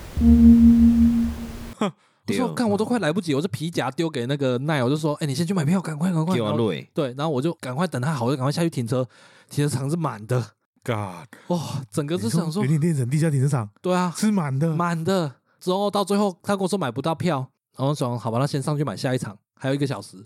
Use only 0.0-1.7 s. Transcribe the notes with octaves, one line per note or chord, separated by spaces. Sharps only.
D2 A#3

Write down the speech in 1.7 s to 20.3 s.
我说，看我都快来不及，我这皮夹丢给那个奈，我就说，哎，你先去买票，赶快赶快，对，然后我就赶快等他好，我就赶快下去停车，停车场是满的。God，哇，整个是想说，云林电影地下停车场，对啊，是满的，满的。之后到最后，他跟我说买不到票，然后说好吧，那先上去买下一场，还有一个小时。